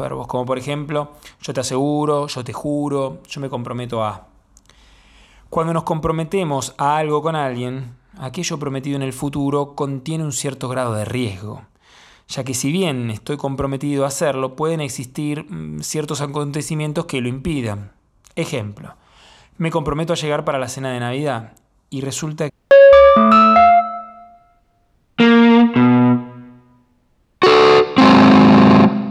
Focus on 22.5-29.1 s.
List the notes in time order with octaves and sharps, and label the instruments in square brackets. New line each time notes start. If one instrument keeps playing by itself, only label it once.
[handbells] C#5
D6
A3
E6
F5
[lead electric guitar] A#3
B2
[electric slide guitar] F#4 A4
F#3 G#3 C4